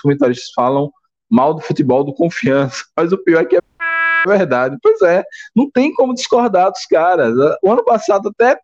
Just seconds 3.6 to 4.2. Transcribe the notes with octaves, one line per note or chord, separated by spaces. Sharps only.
E4